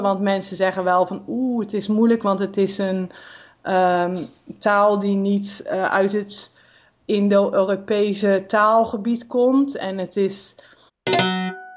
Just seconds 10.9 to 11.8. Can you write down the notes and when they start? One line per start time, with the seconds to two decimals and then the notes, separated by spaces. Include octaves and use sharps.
11.07 F#3
11.13 F4
11.19 F#3